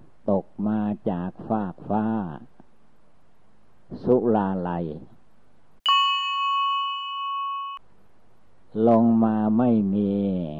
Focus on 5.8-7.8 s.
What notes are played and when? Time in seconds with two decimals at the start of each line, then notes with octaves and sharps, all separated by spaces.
5.86 C#6 F#7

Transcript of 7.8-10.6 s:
ลงมาไม่มี